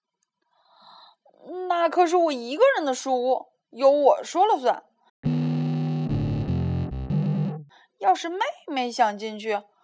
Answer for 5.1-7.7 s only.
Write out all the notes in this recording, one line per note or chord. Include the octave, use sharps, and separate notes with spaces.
D#3 B3
G1 A2 D3
F2 C3
C2
D3 D#3 G3